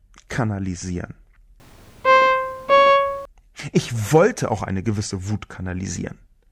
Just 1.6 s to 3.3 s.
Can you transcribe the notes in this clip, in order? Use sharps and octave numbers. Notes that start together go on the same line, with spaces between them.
C5
C#5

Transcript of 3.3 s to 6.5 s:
Ich wollte auch eine gewisse Wut kanalisieren.